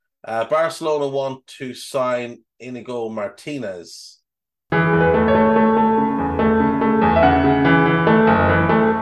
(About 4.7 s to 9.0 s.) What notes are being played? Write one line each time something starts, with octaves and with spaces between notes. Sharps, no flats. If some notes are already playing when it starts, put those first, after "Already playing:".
E3 G#4
E2
B4
A3
C#5
A3
A3
A3
C#3
E2
A3
C#3
A3
E2
E5
C#3 F#5
C#3
E3
E3
A3
F#1
E3
A3